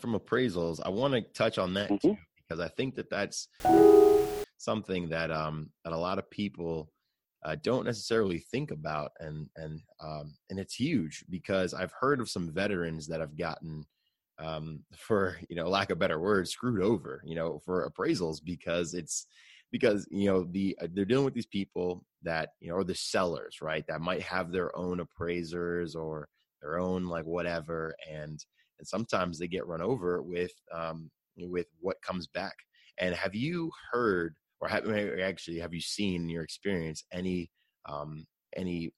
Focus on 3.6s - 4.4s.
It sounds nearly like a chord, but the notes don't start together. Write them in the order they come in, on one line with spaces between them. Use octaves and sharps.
F#5 E4 G4 G#4